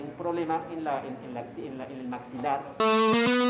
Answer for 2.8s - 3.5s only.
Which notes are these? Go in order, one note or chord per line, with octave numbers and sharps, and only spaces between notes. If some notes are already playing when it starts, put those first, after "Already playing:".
Already playing: A3
A#3
B3